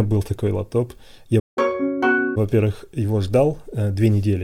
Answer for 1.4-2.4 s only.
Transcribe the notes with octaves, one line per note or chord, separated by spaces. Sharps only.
F#4 C#5
C#4
B3 F#4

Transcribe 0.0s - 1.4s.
был такой лаптоп. Я,